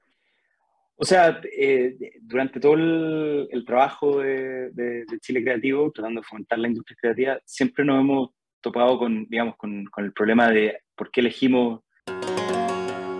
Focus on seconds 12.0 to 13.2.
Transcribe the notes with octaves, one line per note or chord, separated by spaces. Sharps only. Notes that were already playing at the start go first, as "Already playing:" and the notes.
F#2
D#4
F#3
G#3
F#2 A#3
F#3 C#4
F#2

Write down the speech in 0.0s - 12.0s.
O sea, eh, durante todo el, trabajo de, Chile Creativo, tratando de fomentar la industria creativa, siempre nos hemos topado con, digamos, con, el problema de por qué elegimos